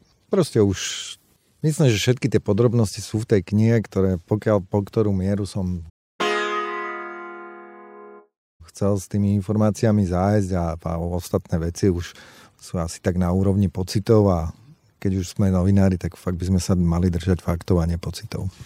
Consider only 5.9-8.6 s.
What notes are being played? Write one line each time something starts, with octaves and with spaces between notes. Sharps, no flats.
G#3 B3 F4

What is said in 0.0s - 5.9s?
proste už Myslím, že všetky tie podrobnosti sú v tej knihe, ktoré pokiaľ, po ktorú mieru som